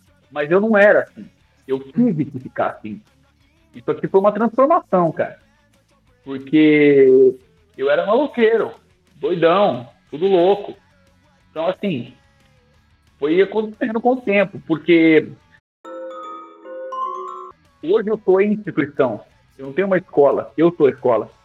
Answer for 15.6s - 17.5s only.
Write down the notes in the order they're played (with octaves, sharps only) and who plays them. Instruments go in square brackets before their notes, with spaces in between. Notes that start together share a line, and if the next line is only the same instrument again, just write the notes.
[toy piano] E4 A4 C5 E6
D#6
E4 G#4 B4 D#6
E4 G4 C5
C6
B4 C#6
F#4
D6
E6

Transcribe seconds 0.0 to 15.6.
mas eu não era assim. Eu tive que ficar assim. Isso aqui foi uma transformação, cara. Porque eu era maloqueiro, doidão, tudo louco. Então, assim, foi acontecendo com o tempo, porque